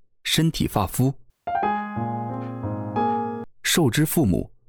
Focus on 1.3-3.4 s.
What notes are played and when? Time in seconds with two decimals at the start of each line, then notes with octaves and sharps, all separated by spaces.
1.47 F5
1.55 G5
1.62 G#3 G#4 G#5
1.96 A#2
2.29 C4
2.63 G#2
2.96 A#3 G#4 G#5